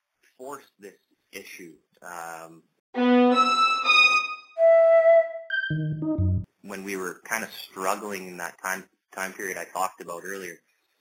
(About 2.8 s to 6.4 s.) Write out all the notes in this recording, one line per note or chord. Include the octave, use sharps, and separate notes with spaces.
B3
E6
D#6
E5
G6
D#3
D#4
F#2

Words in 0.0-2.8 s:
force this issue um,